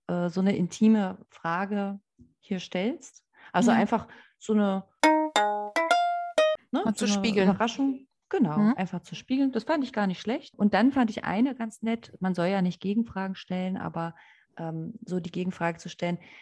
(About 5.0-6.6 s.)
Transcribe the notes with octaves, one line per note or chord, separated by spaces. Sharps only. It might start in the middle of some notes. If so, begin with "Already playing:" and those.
D#4
G#3
E4
F5
D#5